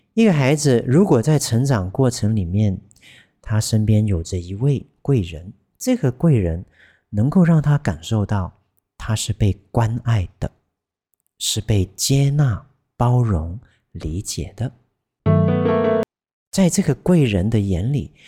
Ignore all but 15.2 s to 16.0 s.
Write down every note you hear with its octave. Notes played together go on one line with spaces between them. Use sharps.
G2 D#3 F#3 A3
B3
A#3
A3
A3